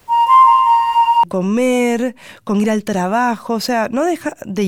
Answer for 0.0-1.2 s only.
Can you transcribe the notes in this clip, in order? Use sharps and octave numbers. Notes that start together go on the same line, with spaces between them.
A#5
C6
A#5
A#5